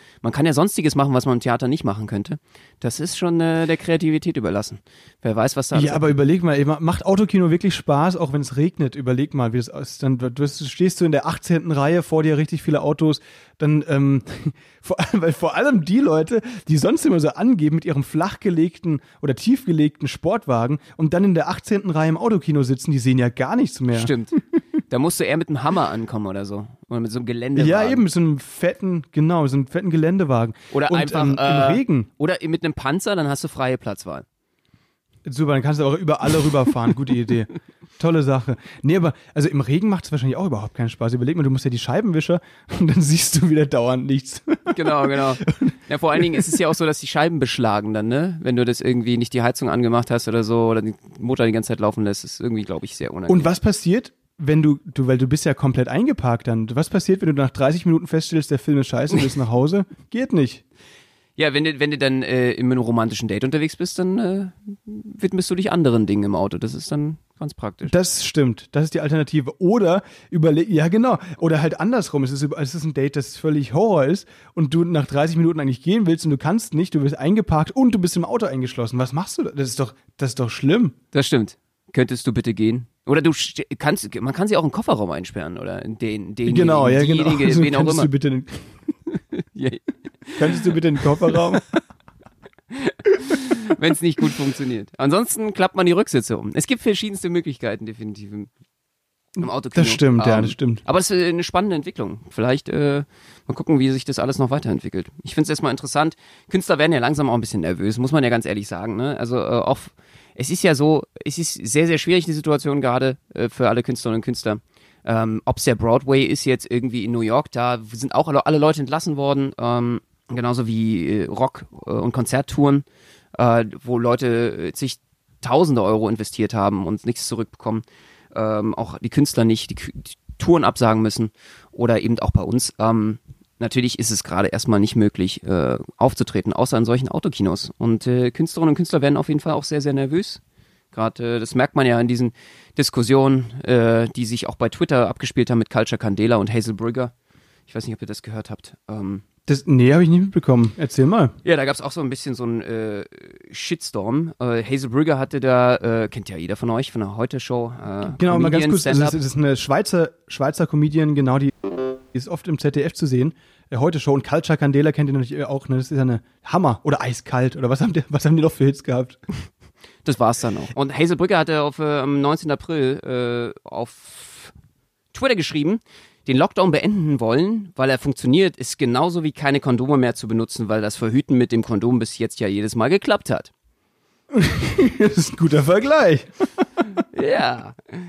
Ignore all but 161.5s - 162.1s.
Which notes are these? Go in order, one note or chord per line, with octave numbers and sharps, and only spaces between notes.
G2
F2
C3